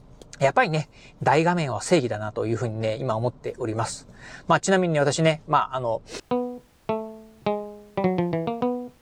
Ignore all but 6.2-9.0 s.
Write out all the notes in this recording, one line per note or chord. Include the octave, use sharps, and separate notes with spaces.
B3
A3
G#3
G3
F#3
F3
E3
A#3
B3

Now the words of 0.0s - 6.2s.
やっぱりね、大画面は正義だなというふうにね、今思っております。まあちなみに私ね、まああの、